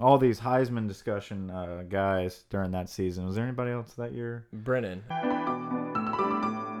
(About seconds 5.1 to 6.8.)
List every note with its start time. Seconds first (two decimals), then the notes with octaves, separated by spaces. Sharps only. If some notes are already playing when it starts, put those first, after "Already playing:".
Already playing: E3 G5
5.23 B3 D4
5.30 B5
5.47 B2 D6
5.71 B3 D4
5.95 A2 E6
6.07 E6
6.13 B5
6.19 G3 D4 D6
6.31 D6
6.43 A2 D6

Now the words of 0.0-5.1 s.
All these Heisman discussion uh, guys during that season. Was there anybody else that year? Brennan.